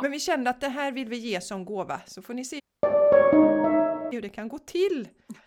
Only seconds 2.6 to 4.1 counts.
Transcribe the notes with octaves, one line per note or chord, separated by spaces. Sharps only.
D5
C#5
D#4
E5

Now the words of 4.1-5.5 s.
hur det kan gå till